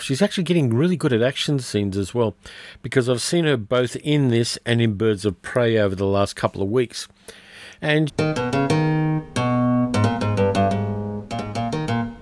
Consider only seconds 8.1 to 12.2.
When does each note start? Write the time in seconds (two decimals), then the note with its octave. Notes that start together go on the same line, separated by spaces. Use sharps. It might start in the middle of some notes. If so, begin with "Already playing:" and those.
8.19 D#3
8.36 B2
8.53 C#3
8.70 D#3
9.36 B2
9.94 G#2
10.04 A#2
10.21 G#2
10.37 G2
10.55 G2
10.71 G#2
11.31 A#2
11.39 G#2
11.55 A#2
11.72 D#3
11.88 A#2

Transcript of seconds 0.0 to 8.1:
She's actually getting really good at action scenes as well, because I've seen her both in this and in Birds of Prey over the last couple of weeks. And